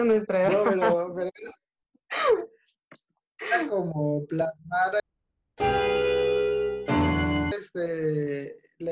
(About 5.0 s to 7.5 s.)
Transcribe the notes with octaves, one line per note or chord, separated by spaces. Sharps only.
C2 G#4 B4 G5 F6
E2 A2 D3 F#3 F#6 C7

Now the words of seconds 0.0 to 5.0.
nuestra edad. No, pero, era como plasmar